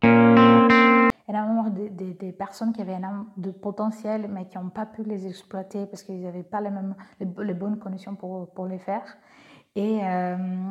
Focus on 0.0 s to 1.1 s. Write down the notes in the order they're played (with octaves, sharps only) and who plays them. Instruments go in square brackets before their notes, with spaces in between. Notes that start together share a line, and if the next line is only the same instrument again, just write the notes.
[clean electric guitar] A#2 [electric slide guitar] A#3 C#4
[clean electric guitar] C4
C4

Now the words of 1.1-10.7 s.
énormément de, de, personnes qui avaient énormément de potentiel, mais qui n'ont pas pu les exploiter parce qu'ils n'avaient pas les, mêmes, les, bonnes conditions pour, pour les faire. Et, euh,